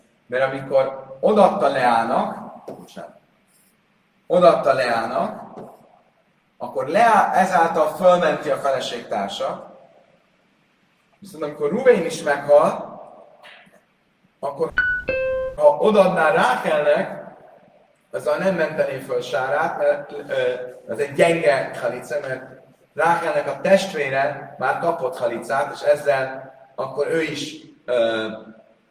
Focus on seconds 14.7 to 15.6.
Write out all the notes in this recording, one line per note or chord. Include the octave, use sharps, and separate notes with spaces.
F#6
C5